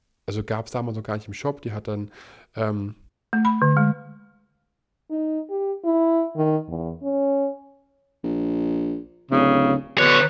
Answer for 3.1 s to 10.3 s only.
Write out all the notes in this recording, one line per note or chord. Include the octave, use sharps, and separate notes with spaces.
A3
B5
D3
G#3
D#4
G4
E4
D#3
E2
C#4
A#1
D1 C#3
B2 D3 B4 C#5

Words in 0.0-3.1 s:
also gab es damals noch gar nicht im Shop. Die hat dann ähm,